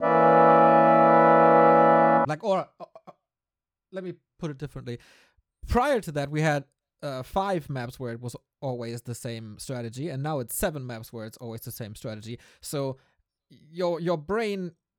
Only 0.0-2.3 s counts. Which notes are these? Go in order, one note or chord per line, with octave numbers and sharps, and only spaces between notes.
E3 A#3 C#4 B4 D5 E5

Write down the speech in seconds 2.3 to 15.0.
Like, or uh, uh, let me put it differently. Prior to that, we had uh, five maps where it was always the same strategy, and now it's seven maps where it's always the same strategy. So your your brain